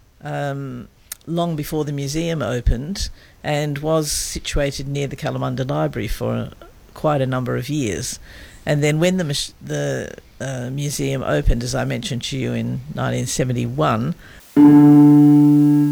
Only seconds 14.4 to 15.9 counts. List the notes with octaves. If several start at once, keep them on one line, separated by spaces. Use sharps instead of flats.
D3